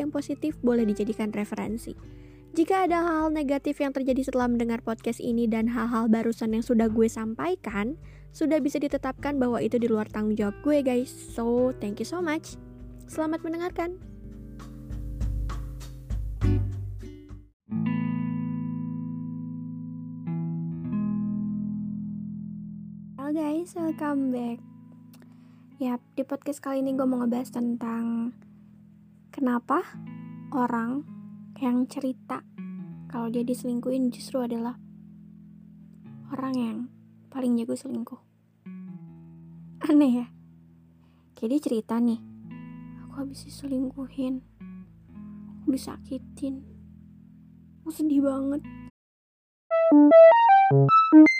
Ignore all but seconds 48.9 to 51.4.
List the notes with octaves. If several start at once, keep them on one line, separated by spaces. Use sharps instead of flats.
E5
D4
E5
A#5
G5
C#3
E6
D#4
C7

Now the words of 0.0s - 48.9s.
yang positif boleh dijadikan referensi. Jika ada hal-hal negatif yang terjadi setelah mendengar podcast ini dan hal-hal barusan yang sudah gue sampaikan, sudah bisa ditetapkan bahwa itu di luar tanggung jawab gue guys. So, thank you so much. Selamat mendengarkan. Guys, welcome back. Yap, di podcast kali ini gue mau ngebahas tentang kenapa orang yang cerita kalau dia diselingkuhin justru adalah orang yang paling jago selingkuh. Aneh ya? Kayak dia cerita nih, aku habis diselingkuhin, aku disakitin, aku sedih banget.